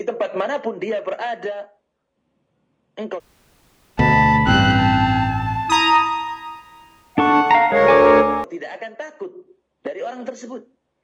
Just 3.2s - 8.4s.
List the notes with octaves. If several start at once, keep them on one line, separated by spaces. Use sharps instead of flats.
D2 B2 A5 B5
A1 G2 C4 F#6
A5
E4 A#5 D#6
D4 A4 F#5 C#6
F5 A#5
D2 G#3 A#4 C#5
G#5 D6 E6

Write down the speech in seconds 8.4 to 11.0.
tidak akan takut dari orang tersebut.